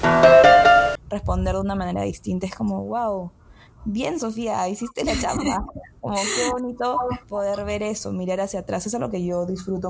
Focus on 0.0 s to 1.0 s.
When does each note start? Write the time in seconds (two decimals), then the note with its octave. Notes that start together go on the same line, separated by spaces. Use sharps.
0.03 E2 B2
0.23 C5 E5
0.44 D5 F5
0.65 D5 F5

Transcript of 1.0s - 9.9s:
responder de una manera distinta es como, wow, bien Sofía, hiciste la chamba, como qué bonito poder ver eso, mirar hacia atrás, eso es lo que yo disfruto